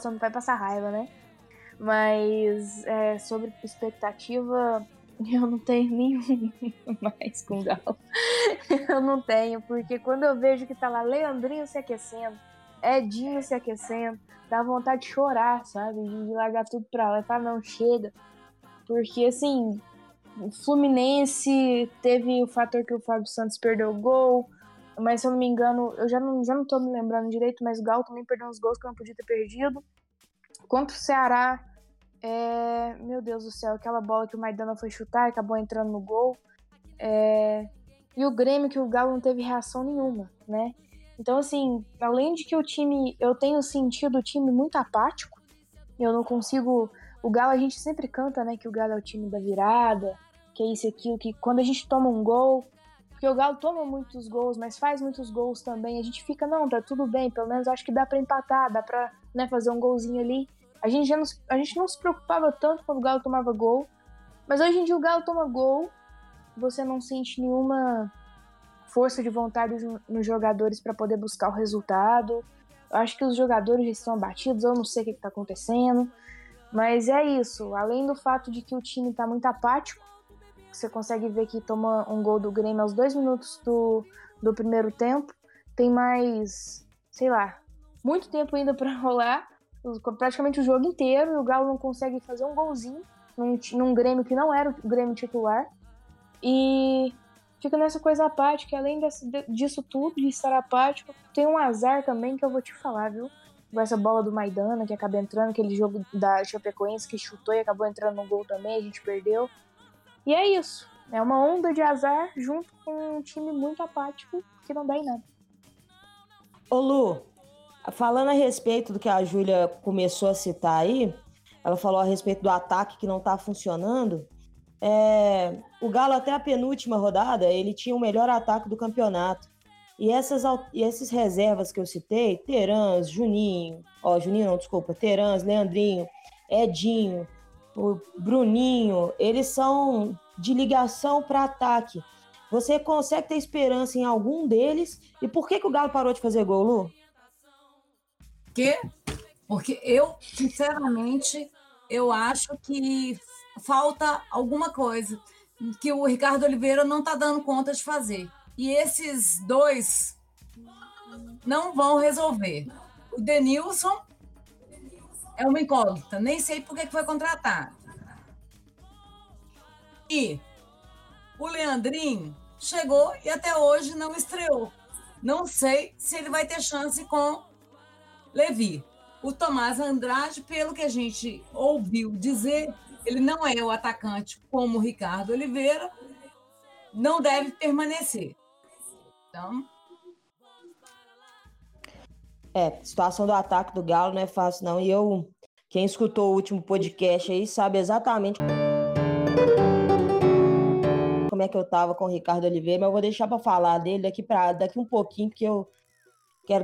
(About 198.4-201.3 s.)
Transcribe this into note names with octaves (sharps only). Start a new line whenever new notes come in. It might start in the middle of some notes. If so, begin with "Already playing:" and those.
Already playing: D2 D3
D5
E2 D3
D5
B4
A#4
F#2 D3 G4
G4
F#4
G4
D2 C#3 E3 F#4
E2 D3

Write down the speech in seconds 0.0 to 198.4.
só não vai passar raiva, né? Mas é, sobre expectativa, eu não tenho nenhum mais com Galo. Eu não tenho, porque quando eu vejo que tá lá Leandrinho se aquecendo, Edinho se aquecendo, dá vontade de chorar, sabe? De largar tudo pra lá e falar, não, chega. Porque assim, o Fluminense teve o fator que o Fábio Santos perdeu o gol, mas se eu não me engano, eu já não, já não tô me lembrando direito, mas o Galo também perdeu uns gols que não podia ter perdido. Contra o Ceará, é, meu Deus do céu, aquela bola que o Maidana foi chutar acabou entrando no gol. É, e o Grêmio, que o Galo não teve reação nenhuma, né? Então, assim, além de que o time, eu tenho sentido o time muito apático, eu não consigo. O Galo, a gente sempre canta, né, que o Galo é o time da virada, que é isso e aquilo, que quando a gente toma um gol, porque o Galo toma muitos gols, mas faz muitos gols também. A gente fica, não, tá tudo bem, pelo menos acho que dá pra empatar, dá pra né, fazer um golzinho ali. A gente, já a gente não se preocupava tanto quando o Galo tomava gol, mas hoje em dia o Galo toma gol, você não sente nenhuma força de vontade no- nos jogadores pra poder buscar o resultado. Eu acho que os jogadores já estão abatidos, eu não sei o que está acontecendo. Mas é isso. Além do fato de que o time está muito apático, você consegue ver que toma um gol do Grêmio aos dois minutos do, do primeiro tempo. Tem mais, sei lá, muito tempo ainda para rolar, praticamente o jogo inteiro, e o Galo não consegue fazer um golzinho num, num Grêmio que não era o Grêmio titular. E fica nessa coisa apática, além desse, disso tudo, de estar apático, tem um azar também que eu vou te falar, viu? Essa bola do Maidana que acaba entrando, aquele jogo da Chapecoense que chutou e acabou entrando no gol também, a gente perdeu. E é isso. É uma onda de azar junto com um time muito apático que não dá em nada. Ô Lu, falando a respeito do que a Júlia começou a citar aí, ela falou a respeito do ataque que não tá funcionando. É, o Galo até a penúltima rodada, ele tinha o melhor ataque do campeonato. E essas e esses reservas que eu citei, Terãs, Juninho, ó, Juninho não, desculpa, Terãs, Leandrinho, Edinho, o Bruninho, eles são de ligação para ataque. Você consegue ter esperança em algum deles? E por que, que o Galo parou de fazer gol, Lu? Que? Porque eu, sinceramente, eu acho que falta alguma coisa que o Ricardo Oliveira não está dando conta de fazer. E esses dois não vão resolver. O Denilson é uma incógnita, nem sei por que foi contratado. E o Leandrinho chegou e até hoje não estreou. Não sei se ele vai ter chance com Levi. O Tomás Andrade, pelo que a gente ouviu dizer, ele não é o atacante como o Ricardo Oliveira, não deve permanecer. Então. É, situação do ataque do Galo não é fácil, não. E eu, quem escutou o último podcast aí, sabe exatamente